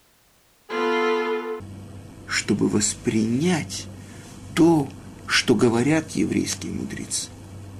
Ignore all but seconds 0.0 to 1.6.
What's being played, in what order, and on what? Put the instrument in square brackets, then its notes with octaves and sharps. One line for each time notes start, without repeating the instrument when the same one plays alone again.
[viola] B3 F4 [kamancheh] A4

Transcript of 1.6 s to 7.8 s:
чтобы воспринять то, что говорят еврейские мудрецы.